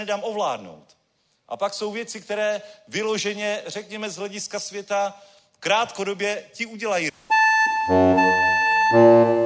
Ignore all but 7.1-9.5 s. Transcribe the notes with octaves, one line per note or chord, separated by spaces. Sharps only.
A5
F#2
A5
A#2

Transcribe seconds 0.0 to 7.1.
nedám ovládnout. A pak jsou věci, které vyloženě, řekněme, z hlediska světa krátkodobě ti udělají